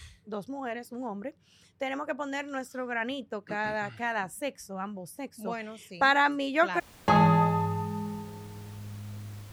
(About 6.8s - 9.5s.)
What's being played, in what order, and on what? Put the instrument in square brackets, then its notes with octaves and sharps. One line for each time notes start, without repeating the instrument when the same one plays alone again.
[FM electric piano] G#2 [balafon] E3 D#5 [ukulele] G#4 [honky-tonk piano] A5 D#6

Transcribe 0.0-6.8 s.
dos mujeres, un hombre. Tenemos que poner nuestro granito cada, cada sexo, ambos sexos. Bueno, sí. Para mí, yo claro.